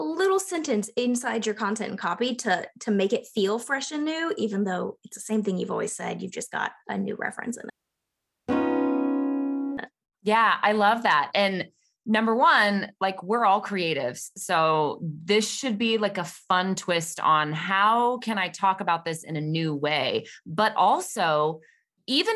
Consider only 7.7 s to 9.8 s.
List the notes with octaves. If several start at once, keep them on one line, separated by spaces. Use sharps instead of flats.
B3 C#4 D#4 F4